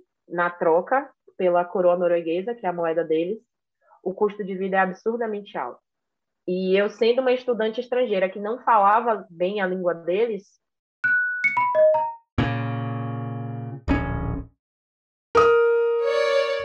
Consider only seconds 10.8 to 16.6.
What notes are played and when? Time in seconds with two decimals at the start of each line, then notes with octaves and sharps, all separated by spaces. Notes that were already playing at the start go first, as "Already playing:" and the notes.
11.04 F#6
11.44 C#7
11.57 B5
11.75 D#5
11.94 A#5
12.38 A#2 C#3
13.88 D1 A#1 C#4
15.35 A#4 D#6
16.04 C#5 D5